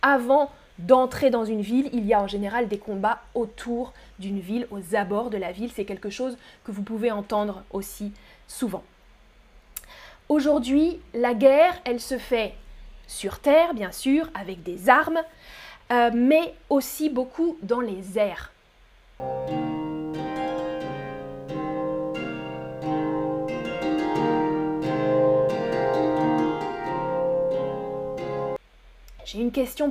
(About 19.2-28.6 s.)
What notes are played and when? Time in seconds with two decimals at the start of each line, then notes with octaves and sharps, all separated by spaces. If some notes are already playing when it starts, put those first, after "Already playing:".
Already playing: C3 G3 A#3
19.47 D#3 A#3
20.14 D#3 G3 C4 D#5 G5
20.36 F5 G#5
20.48 G#5
20.58 D#5 G5
20.80 C#3 G3 C4 D#5 G5
21.48 D#3 G3 C4
22.14 C3 G3 A#3 C#5 F5
22.82 D#3 G#3 C4
23.48 F3 A#3 C5 D#5
23.65 C#5 F5
23.82 D#4 G4
23.98 F4 G#4
24.15 D#3 G3 A#3 G4 A#4
24.82 C3 D#3 G#3 C4
25.49 C3 G3 A#3 G4 A#4
25.72 F4 G#4
25.94 D#4 G4
26.16 D#3 A#3
26.38 F4 G#4
26.61 G4 A#4
26.84 C#3 F3 C4
27.51 C#3 G#3 C4
28.17 C#3 G#3 C4 F4 G#4